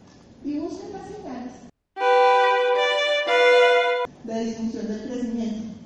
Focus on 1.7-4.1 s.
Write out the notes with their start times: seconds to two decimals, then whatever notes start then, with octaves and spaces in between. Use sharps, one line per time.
1.98 G4 B4
2.76 D5
3.28 B4 F5